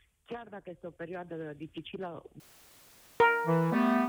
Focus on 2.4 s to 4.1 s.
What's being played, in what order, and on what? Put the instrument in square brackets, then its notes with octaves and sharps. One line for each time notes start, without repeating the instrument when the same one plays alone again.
[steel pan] A#4
[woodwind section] E3
G3 A3 B3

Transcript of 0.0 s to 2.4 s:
chiar dacă este o perioadă dificilă,